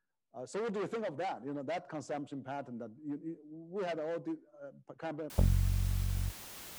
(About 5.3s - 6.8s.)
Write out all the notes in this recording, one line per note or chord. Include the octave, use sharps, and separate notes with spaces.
F#1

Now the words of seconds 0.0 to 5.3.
Uh, so what do you think of that? You know, that consumption pattern that you, you, we had all the